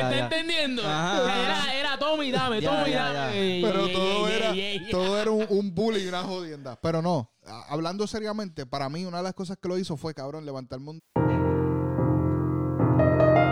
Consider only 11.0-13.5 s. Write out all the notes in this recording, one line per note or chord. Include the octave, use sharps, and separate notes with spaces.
F2 C3 D#3 A#4
F2 C3 D#3
F2 C3 D#3
D#5
D#5
F5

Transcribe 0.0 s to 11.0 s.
está ya. entendiendo? Era, era Tommy, dame, Ya, Tommy, ya, dame. pero ey, todo ey, era, ey, ey. todo era un, un bullying y una jodienda. Pero no, hablando seriamente, para mí una de las cosas que lo hizo fue, cabrón, levantarme un